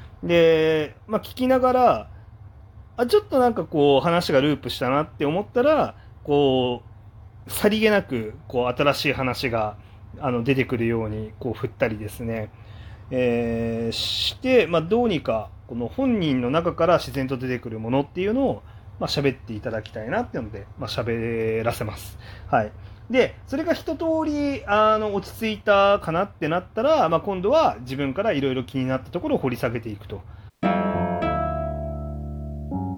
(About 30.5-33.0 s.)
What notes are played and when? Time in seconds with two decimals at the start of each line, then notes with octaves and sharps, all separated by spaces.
30.63 F2 F#3 G3 E4
30.93 F#2 F3 F#3
31.22 D2 E4
32.71 G2 F#3 C#4